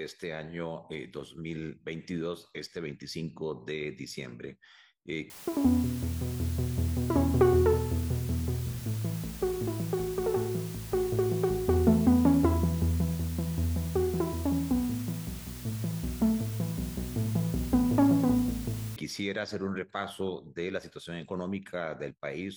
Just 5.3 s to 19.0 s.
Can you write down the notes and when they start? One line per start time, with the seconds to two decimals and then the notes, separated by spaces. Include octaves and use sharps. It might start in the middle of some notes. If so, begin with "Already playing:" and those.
5.47 E4
5.57 C#4
5.64 E2 B3
5.84 B2
6.03 E2
6.21 B2
6.40 E2
6.58 B2
6.78 E2
6.97 B2
7.10 E4
7.16 E2 C#4
7.34 B2
7.41 F#4
7.53 E2
7.66 A4
7.72 B2
7.92 E2
8.10 B2
8.29 E2
8.48 B2
8.66 A1
8.86 A2
9.04 E3
9.24 A1
9.42 A1 F#4
9.61 A2
9.67 E4
9.80 E3
9.93 F#4
9.99 A1
10.18 A1 F#4
10.26 A4
10.34 A2 F#4
10.55 E3
10.75 A1
10.92 A1 F#4
11.12 A2
11.19 F#4
11.31 E3
11.43 F#4
11.49 A1
11.68 E2 F#4
11.87 E3 A3
12.06 E2 B3
12.25 E3 C#4
12.43 E2 E4
12.63 E3
12.82 E2
13.00 E3
13.19 E2
13.39 E3
13.58 E2
13.76 E3
13.95 E2 F#4
14.14 E3
14.20 E4
14.33 E2
14.45 C#4
14.52 E3
14.71 B1 B3
14.89 A2
15.08 E3
15.27 B1
15.47 B1
15.65 A2
15.84 E3
16.03 B1
16.21 B1 A3
16.41 A2
16.60 E3
16.78 B1
16.97 B1
17.16 A2
17.35 E3
17.54 B1
17.73 A1 B3
17.91 A2
17.98 C#4
18.11 E3
18.24 B3
18.29 A1
18.48 A1
18.67 A2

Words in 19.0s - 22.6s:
quisiera hacer un repaso de la situación económica del país,